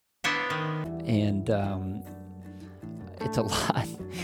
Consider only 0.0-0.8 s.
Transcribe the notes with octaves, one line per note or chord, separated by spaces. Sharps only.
B3 D4 E4 C5 C#5 E5
D#3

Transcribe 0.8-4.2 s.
and um, it's a lot.